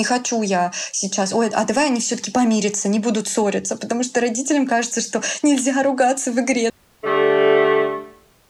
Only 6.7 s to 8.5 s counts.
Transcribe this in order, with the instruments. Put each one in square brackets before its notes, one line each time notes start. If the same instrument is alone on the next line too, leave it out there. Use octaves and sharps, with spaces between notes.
[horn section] D3 G3 A3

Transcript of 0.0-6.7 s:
хочу я сейчас, ой, а давай они все-таки помирятся, не будут ссориться, потому что родителям кажется, что нельзя ругаться в игре